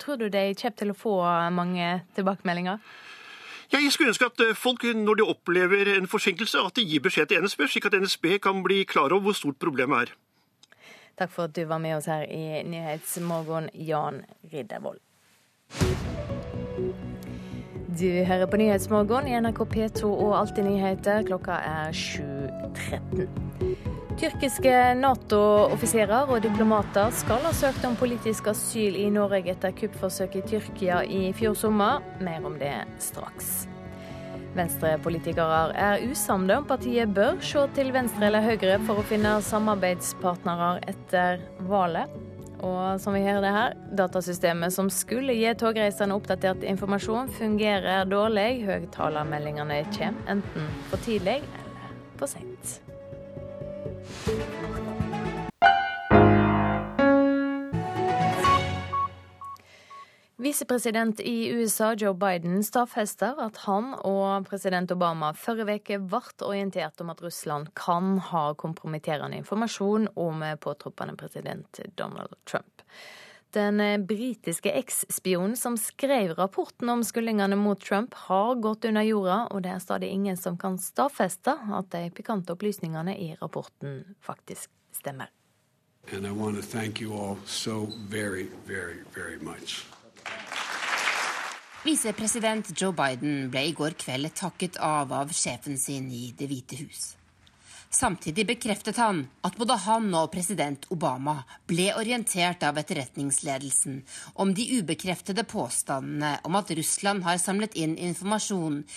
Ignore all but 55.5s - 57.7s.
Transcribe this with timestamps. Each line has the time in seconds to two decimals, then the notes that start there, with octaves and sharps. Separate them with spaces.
55.62 F5 G5 F#6
56.11 G#1 G#3 F4
56.99 C#4